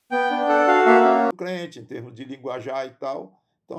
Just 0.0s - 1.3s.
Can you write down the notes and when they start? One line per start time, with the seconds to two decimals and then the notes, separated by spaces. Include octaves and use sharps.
0.11 B3 G5
0.31 D4
0.48 A4 F#5
0.67 F#4 F5
0.86 A#3 E5
1.04 C#4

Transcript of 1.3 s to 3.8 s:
crente, em termos de linguajar e tal. Então,